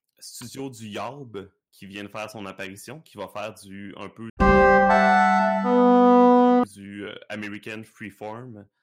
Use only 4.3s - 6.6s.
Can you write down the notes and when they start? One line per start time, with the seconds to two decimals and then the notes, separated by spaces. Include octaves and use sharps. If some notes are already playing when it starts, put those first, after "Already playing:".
4.40 G3 G4 C5
4.89 E5 F#5 A5
5.64 B3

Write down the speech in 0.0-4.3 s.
studio du Yarb qui vient de faire son apparition, qui va faire du un peu